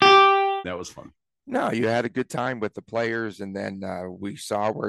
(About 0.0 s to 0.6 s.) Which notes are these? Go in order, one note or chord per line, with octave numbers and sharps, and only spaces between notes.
G4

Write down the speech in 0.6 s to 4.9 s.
That was fun. No, you had a good time with the players, and then uh, we saw where